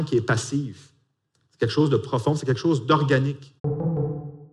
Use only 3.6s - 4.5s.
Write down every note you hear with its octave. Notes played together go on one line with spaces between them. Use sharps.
D3
E3
D3